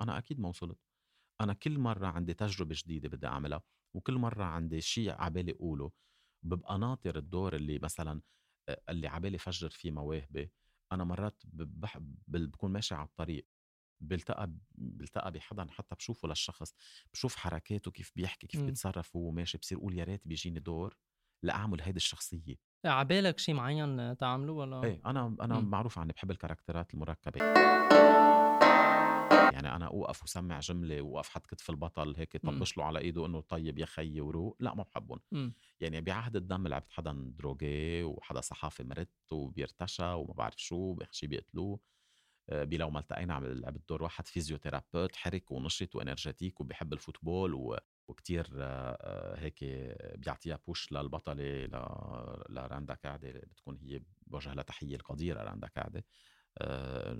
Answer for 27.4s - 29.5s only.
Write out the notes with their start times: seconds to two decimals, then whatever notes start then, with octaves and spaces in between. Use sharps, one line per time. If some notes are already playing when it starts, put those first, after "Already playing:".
Already playing: A3 D4
27.56 F#4
27.90 A3 D4 A4
28.61 D#3 A3 C4 D#4
29.31 D#3 A3 C4 D#4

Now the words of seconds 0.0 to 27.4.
أنا أكيد ما وصلت. أنا كل مرة عندي تجربة جديدة بدي أعملها وكل مرة عندي شيء عبالي أقوله. ببقى ناطر الدور اللي مثلا اللي عبالي فجر فيه مواهبي. أنا مرات بكون ماشي على الطريق بلتقى بلتقى بحدا حتى بشوفه للشخص بشوف حركاته كيف بيحكي كيف بيتصرف وهو ماشي بصير أقول يا ريت بيجيني دور. لأعمل هيدي الشخصية. عبالك شيء معين تعمله ولا؟ إيه أنا أنا م. معروف عني بحب الكاركترات المركبة.